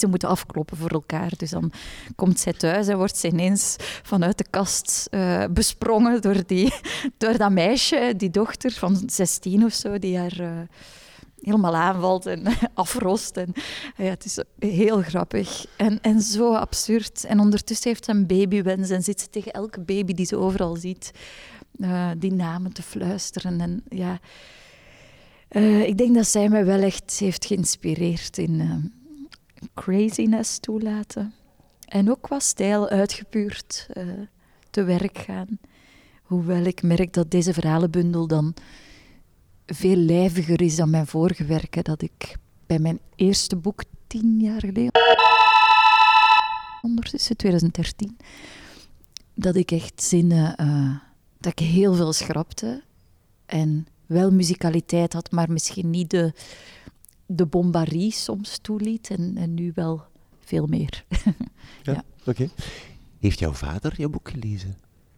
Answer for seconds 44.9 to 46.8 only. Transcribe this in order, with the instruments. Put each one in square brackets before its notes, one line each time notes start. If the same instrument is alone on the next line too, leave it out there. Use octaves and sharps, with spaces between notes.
[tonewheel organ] A#4 E5 F#5 F#6 G#6
A5 B5 E6